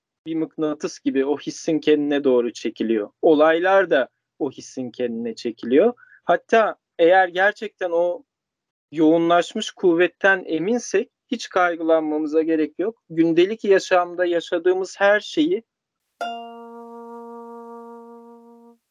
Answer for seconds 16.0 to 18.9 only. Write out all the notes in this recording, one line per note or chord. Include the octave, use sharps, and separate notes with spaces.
A#3 F5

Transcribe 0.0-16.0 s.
bir mıknatıs gibi o hissin kendine doğru çekiliyor. Olaylar da o hissin kendine çekiliyor. Hatta eğer gerçekten o yoğunlaşmış kuvvetten eminsek hiç kaygılanmamıza gerek yok. Gündelik yaşamda yaşadığımız her şeyi